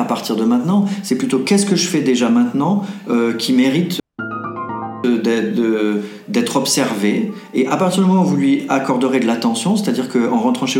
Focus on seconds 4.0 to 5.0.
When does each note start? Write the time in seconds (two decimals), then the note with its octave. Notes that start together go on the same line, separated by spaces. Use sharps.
4.19 A2 F6
4.31 D#6
4.44 F3 D6
4.56 C6
4.69 A2 A#5
4.82 G5